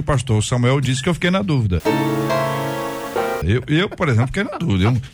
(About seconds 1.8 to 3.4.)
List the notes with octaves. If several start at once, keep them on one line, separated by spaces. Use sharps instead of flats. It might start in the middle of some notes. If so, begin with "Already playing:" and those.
A2 C#3 A3 A#3 C#4 D#4 A4
E4 A#4 C5
B2 F3 A3 A#4 C5 G5